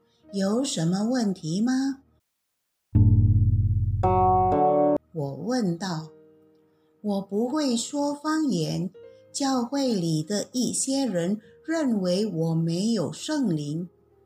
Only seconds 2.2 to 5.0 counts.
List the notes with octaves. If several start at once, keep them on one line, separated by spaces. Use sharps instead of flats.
F#1 A2 D4
F#3
D3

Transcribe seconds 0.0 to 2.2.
有什么问题吗？